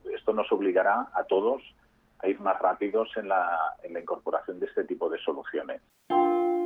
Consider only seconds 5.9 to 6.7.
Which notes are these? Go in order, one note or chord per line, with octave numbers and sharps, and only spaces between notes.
D4 F4 A#4 G5 C6